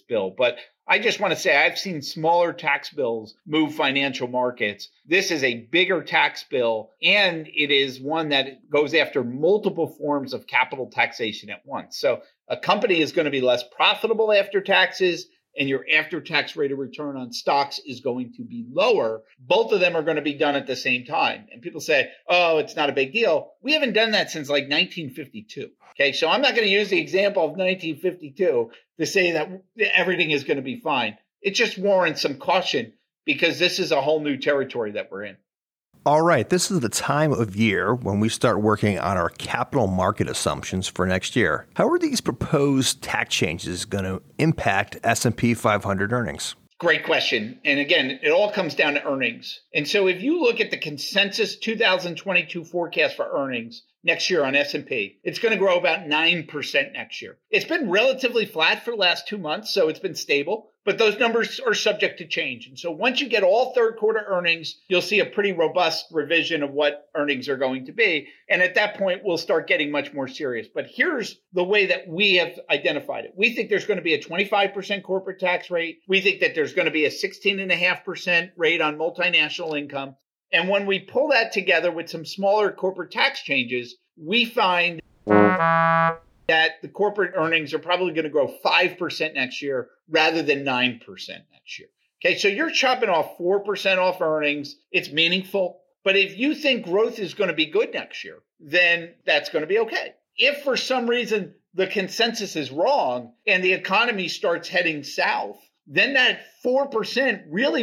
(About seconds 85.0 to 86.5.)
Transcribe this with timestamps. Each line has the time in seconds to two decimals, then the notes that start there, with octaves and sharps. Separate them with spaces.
85.29 G#2 F#3
85.58 E3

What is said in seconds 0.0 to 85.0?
bill. But I just want to say I've seen smaller tax bills move financial markets. This is a bigger tax bill, and it is one that goes after multiple forms of capital taxation at once. So a company is going to be less profitable after taxes and your after tax rate of return on stocks is going to be lower. Both of them are going to be done at the same time. And people say, oh, it's not a big deal. We haven't done that since like 1952. Okay. So I'm not going to use the example of 1952 to say that everything is going to be fine. It just warrants some caution because this is a whole new territory that we're in. All right, this is the time of year when we start working on our capital market assumptions for next year. How are these proposed tax changes going to impact S&P 500 earnings? Great question. And again, it all comes down to earnings. And so if you look at the consensus 2022 forecast for earnings next year on S&P, it's going to grow about 9% next year. It's been relatively flat for the last 2 months, so it's been stable but those numbers are subject to change. And so once you get all third quarter earnings, you'll see a pretty robust revision of what earnings are going to be. And at that point, we'll start getting much more serious. But here's the way that we have identified it. We think there's going to be a 25% corporate tax rate. We think that there's going to be a 16.5% rate on multinational income. And when we pull that together with some smaller corporate tax changes, we find